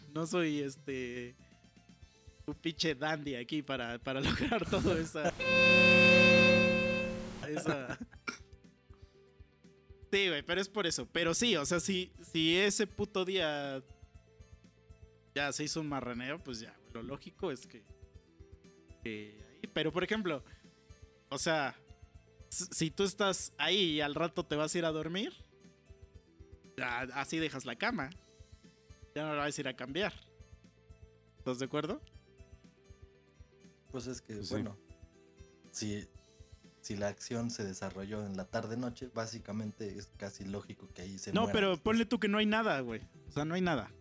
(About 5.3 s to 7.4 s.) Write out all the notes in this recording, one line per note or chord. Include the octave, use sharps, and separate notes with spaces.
A2 F#3 C5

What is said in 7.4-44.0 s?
esa... Sí, güey, pero es por eso. Pero sí, o sea, si, si ese puto día ya se hizo un marraneo, pues ya, lo lógico es que. que ahí. Pero por ejemplo, o sea, si tú estás ahí y al rato te vas a ir a dormir, ya así dejas la cama. Ya no la vas a ir a cambiar. ¿Estás de acuerdo? Pues es que, sí. bueno, si, si la acción se desarrolló en la tarde-noche, básicamente es casi lógico que ahí se No, muera pero después. ponle tú que no hay nada, güey. O sea, no hay nada.